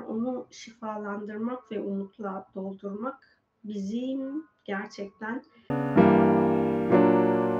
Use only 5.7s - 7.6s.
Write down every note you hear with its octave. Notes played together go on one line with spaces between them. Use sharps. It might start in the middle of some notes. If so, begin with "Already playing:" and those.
Already playing: C#3 B3 D4
G2 E3 G3 A#3
A#2 F#3 A#3 D4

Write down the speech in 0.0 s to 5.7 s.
onu şifalandırmak ve umutla doldurmak bizim gerçekten